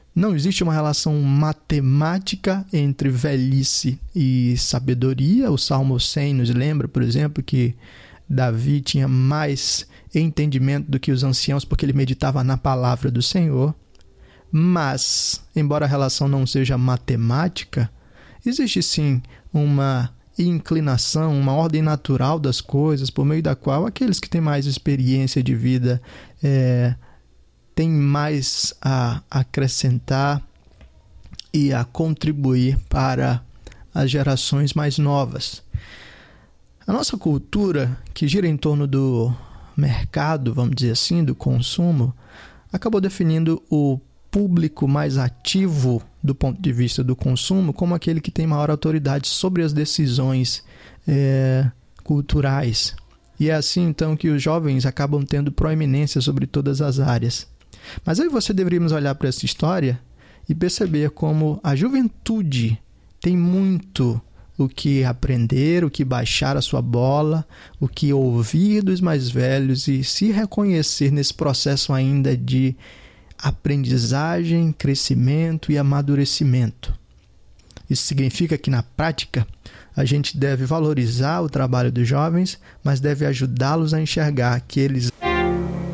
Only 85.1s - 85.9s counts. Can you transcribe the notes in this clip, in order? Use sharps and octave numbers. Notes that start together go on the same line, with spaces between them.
D2 C#3 F3 F4 G4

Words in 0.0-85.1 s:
não existe uma relação matemática entre velhice e sabedoria. O Salmo 100 nos lembra, por exemplo, que Davi tinha mais entendimento do que os anciãos porque ele meditava na palavra do Senhor. Mas, embora a relação não seja matemática, existe sim uma inclinação, uma ordem natural das coisas, por meio da qual aqueles que têm mais experiência de vida é, têm mais a acrescentar e a contribuir para as gerações mais novas. A nossa cultura, que gira em torno do mercado, vamos dizer assim, do consumo, acabou definindo o público mais ativo do ponto de vista do consumo como aquele que tem maior autoridade sobre as decisões é, culturais. E é assim então que os jovens acabam tendo proeminência sobre todas as áreas. Mas aí você deveríamos olhar para essa história e perceber como a juventude tem muito o que aprender, o que baixar a sua bola, o que ouvir dos mais velhos e se reconhecer nesse processo ainda de aprendizagem, crescimento e amadurecimento. Isso significa que na prática a gente deve valorizar o trabalho dos jovens, mas deve ajudá-los a enxergar que eles